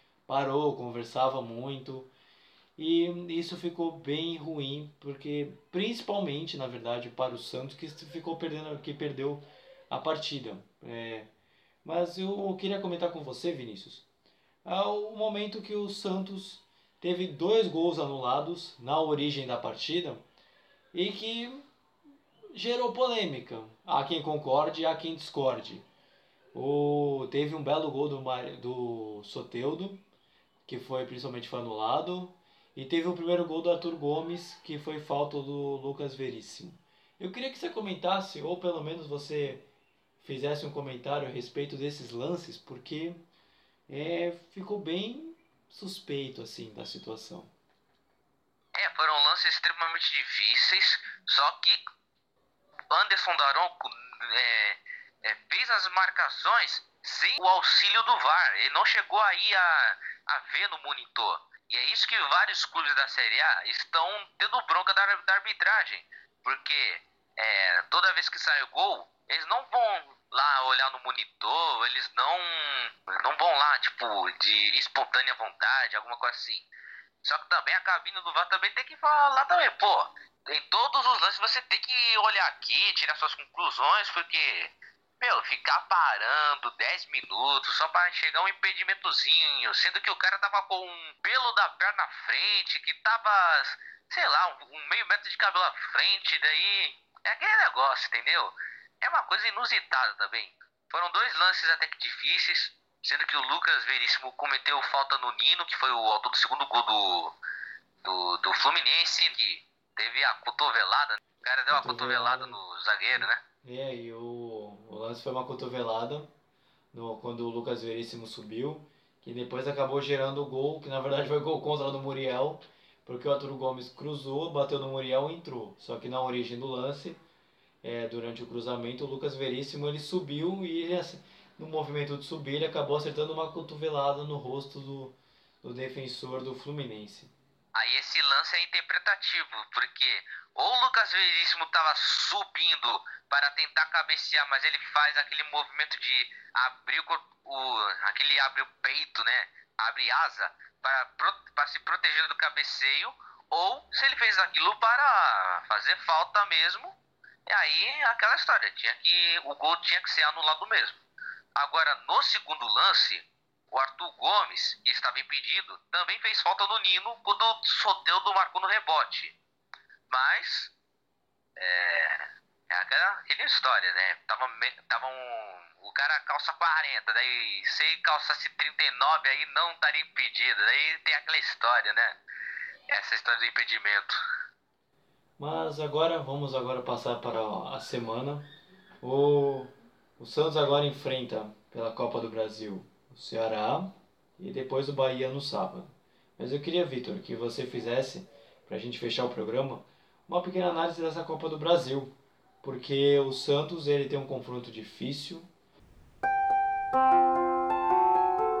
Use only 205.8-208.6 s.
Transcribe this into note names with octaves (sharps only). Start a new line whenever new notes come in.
G5
G5
C4
F4
F4
A5
F#4
G#5
A4